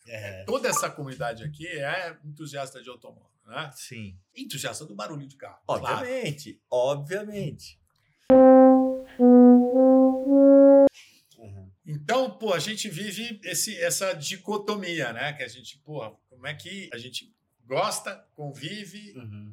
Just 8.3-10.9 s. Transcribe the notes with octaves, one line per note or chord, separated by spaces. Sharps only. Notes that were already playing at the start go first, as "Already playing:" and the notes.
Already playing: C4
B3
C4
C#4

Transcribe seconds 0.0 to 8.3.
É. Toda essa comunidade aqui é entusiasta de automóvel, né? Sim. Entusiasta do barulho de carro. claro. Obviamente. Obviamente.